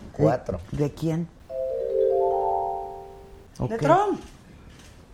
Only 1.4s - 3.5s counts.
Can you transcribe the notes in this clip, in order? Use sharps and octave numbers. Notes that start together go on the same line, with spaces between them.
C5 E5
A#4 D5
G4 A#4
A4 C5
G4 A#4
D5 F5
F5 A5
G5 A#5
F5 A5
G5 A#5